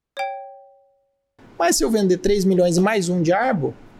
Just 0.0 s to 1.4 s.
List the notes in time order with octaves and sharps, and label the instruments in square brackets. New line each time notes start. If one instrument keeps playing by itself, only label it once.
[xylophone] C#5 G5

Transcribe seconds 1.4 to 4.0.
Mas se eu vender 3 milhões e mais um de Arbo,